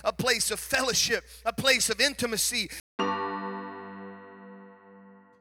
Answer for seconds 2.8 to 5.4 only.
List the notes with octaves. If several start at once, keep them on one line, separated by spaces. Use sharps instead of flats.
G2 B3 C#6 D6 F7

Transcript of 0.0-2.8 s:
a place of fellowship, a place of intimacy.